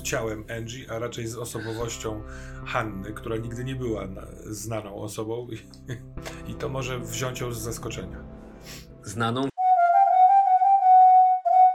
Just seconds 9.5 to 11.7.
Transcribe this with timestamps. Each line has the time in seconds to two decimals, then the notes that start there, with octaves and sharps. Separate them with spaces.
9.58 F#5
9.76 F5
9.93 G5
10.06 F5
10.11 F#5
10.28 G5
10.45 F#5
10.57 F#5
10.63 G5
10.81 F#5
11.45 F5
11.50 F#5